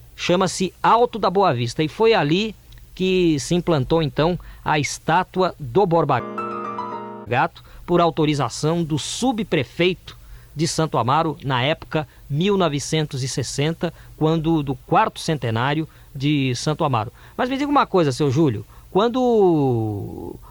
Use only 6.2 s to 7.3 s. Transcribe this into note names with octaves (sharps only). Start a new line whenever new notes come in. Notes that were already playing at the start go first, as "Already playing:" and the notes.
Already playing: A#2 G#3 D6
A#2 E6
D#6
A#2 D6
B5
G#3 A#5